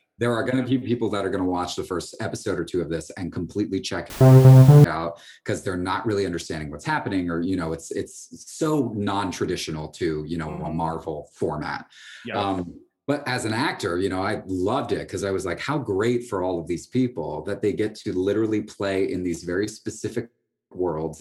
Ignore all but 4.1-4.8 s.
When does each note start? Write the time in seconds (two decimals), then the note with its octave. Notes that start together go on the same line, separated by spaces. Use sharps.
4.21 C3
4.45 C3
4.68 D3